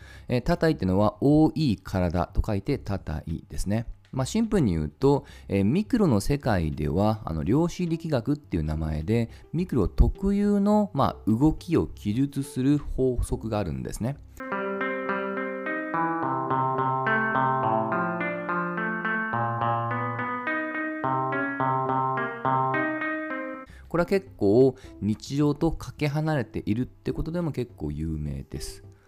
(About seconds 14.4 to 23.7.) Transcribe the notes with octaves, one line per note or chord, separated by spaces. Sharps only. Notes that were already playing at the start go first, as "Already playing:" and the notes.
Already playing: C4
G3
C4
G3
C4
D#4
E3
C3
C3
C3
A3
C3
A2
F3
D4
F3
A3
A3
A#2
A#2
B3
B3
D#4
D#4
C3
C#4
C3
C3
A#3
C3
D#4
D#4
C4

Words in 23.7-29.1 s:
これは結構日常とかけ離れているってことでも結構有名です。